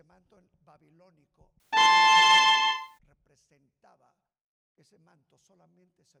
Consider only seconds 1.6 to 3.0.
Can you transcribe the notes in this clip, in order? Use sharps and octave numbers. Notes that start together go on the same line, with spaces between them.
A5 C6